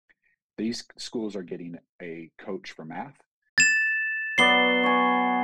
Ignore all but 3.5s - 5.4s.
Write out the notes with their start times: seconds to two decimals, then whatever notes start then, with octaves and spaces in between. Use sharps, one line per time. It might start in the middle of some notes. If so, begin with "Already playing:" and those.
3.58 A6 E7
4.38 F#3 B3 D5 C7 G7
4.83 C#5 G#5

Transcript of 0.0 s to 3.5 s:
These schools are getting a coach for math,